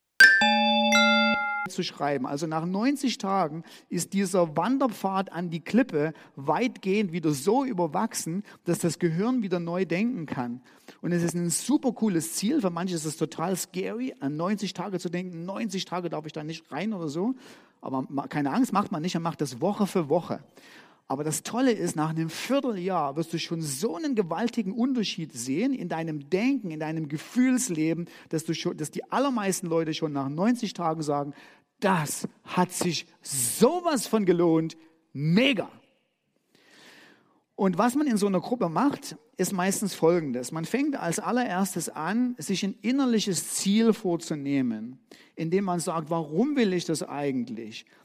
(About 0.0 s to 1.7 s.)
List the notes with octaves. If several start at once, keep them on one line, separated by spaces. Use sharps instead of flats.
G6 A6
A3 D5 G#5
F6 C7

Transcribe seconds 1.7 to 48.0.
zu schreiben. Also nach 90 Tagen ist dieser Wanderpfad an die Klippe weitgehend wieder so überwachsen, dass das Gehirn wieder neu denken kann. Und es ist ein super cooles Ziel. Für manche ist es total scary, an 90 Tage zu denken. 90 Tage darf ich da nicht rein oder so. Aber keine Angst, macht man nicht. Man macht das Woche für Woche. Aber das Tolle ist, nach einem Vierteljahr wirst du schon so einen gewaltigen Unterschied sehen in deinem Denken, in deinem Gefühlsleben, dass, du schon, dass die allermeisten Leute schon nach 90 Tagen sagen, das hat sich sowas von gelohnt. Mega. Und was man in so einer Gruppe macht, ist meistens Folgendes. Man fängt als allererstes an, sich ein innerliches Ziel vorzunehmen, indem man sagt, warum will ich das eigentlich?